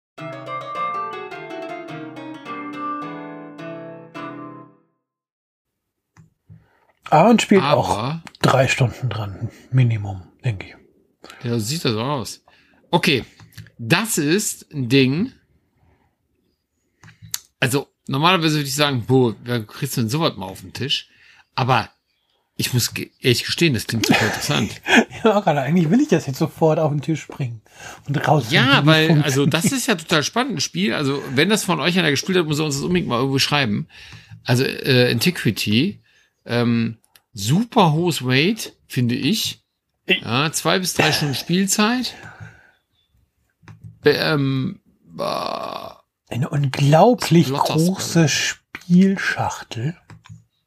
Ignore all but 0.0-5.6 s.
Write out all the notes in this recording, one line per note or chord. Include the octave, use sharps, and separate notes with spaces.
C3 D#3 E5
C#5 D#5
C5 D5
C#5 D#5
A#2 F3 A3 C5 D5
G4 A4
F#4 G#4
D#3 F#3 A3 F4 G4
E4 F#4
E4
D#4 F4
C3 D#3 A#3 C#4 D#4
C#4 D#4
C#4
B2 G3 A#3 C4 D4
C4 D4
A2 E3 G#3 B3
C3 E3 A3
C3 E3 G#3 B3 D4 E4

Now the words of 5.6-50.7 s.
Aber man spielt Aber auch drei Stunden dran. Minimum, denke ich. Ja, sieht das so aus. Okay. Das ist ein Ding. Also, normalerweise würde ich sagen, boah, wer kriegst du denn sowas mal auf den Tisch? Aber ich muss ehrlich gestehen, das klingt super interessant. ja, gerade eigentlich will ich das jetzt sofort auf den Tisch bringen und raus. Ja, weil, also das ist ja total spannend, ein Spiel. Also, wenn das von euch einer gespielt hat, muss er uns das unbedingt mal irgendwo schreiben. Also, äh, Antiquity, ähm, super hohes Weight, finde ich. Ja, zwei bis drei Stunden Spielzeit. Be ähm, Eine unglaublich große Spielschachtel.